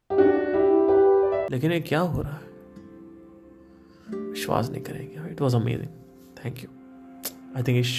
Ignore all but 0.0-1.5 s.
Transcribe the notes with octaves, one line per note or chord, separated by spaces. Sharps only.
G4
D4 F#4
E4 G4
G4 B4
D5
E5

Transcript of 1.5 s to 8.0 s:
लेकिन ये क्या हो रहा है? विश्वास नहीं करेंगे। It was amazing thank you I think